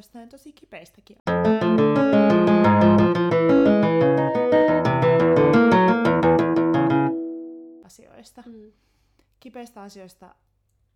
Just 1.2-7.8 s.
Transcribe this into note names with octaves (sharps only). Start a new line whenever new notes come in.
F2
A3
F3
D3
C#4
G#3
F3
G#3
G#2
F3
F3
F3
E3
C#4
G#3
E3
C#3
D#4
B3
D#4
E2
C3
E3
E2
D3
A#3
F#3
A#3
E2
E2
E2
E2
C#3
C#3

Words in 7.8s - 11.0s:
asioista, Mm. kipeistä asioista,